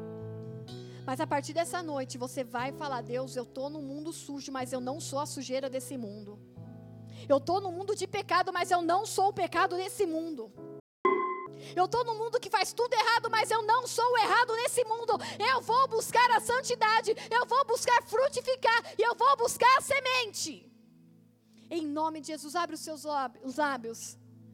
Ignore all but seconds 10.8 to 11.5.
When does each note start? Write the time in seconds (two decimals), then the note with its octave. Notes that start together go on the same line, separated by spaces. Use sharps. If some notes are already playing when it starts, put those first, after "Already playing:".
11.05 F#4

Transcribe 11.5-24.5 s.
Eu estou no mundo que faz tudo errado, mas eu não sou errado nesse mundo. Eu vou buscar a santidade, eu vou buscar frutificar e eu vou buscar a semente. Em nome de Jesus, abre os seus lábios.